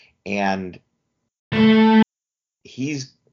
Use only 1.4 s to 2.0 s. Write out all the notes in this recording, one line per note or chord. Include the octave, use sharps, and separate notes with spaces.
A3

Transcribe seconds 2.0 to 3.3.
he's,